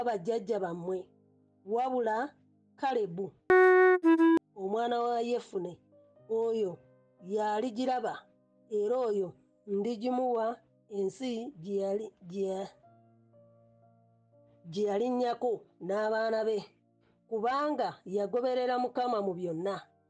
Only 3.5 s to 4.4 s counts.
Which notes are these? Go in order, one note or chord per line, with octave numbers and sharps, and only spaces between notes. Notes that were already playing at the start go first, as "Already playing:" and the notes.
Already playing: F#4
E4
E4